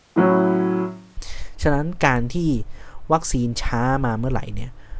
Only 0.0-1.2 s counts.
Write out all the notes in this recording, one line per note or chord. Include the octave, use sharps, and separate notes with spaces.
A2 F#3 C#4 E4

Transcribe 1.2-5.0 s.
ๆ ฉะนั้นการที่วัคซีนช้ามาเมื่อไหร่เนี่ย